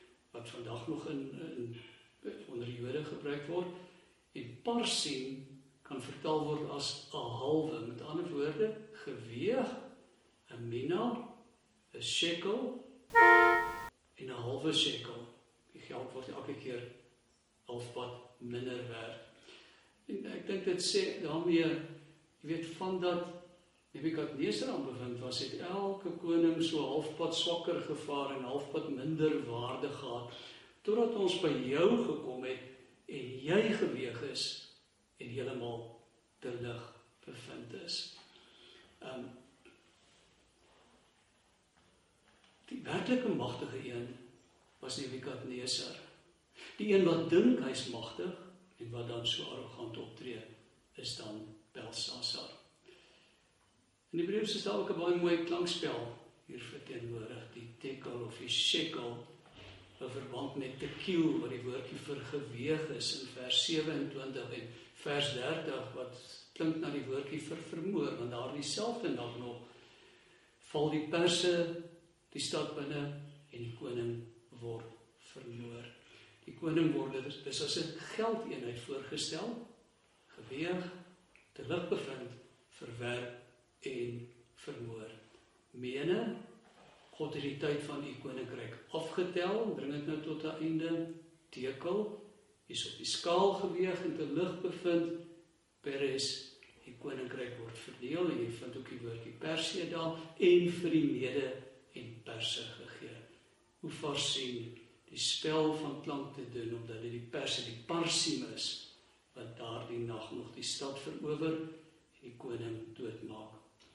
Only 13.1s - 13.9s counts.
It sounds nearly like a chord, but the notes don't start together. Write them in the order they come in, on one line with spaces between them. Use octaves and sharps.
A#4 A4 F4